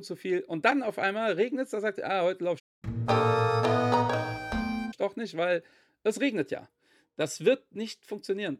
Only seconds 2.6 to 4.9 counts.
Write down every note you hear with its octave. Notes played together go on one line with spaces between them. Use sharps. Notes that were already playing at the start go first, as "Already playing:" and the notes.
A1 A#2
A#3 C4 D4 G4 A4 D#6
B3 E4 F4 A4 D#5
B4 A#5
D#4 C#5 G5
F3 A3 B3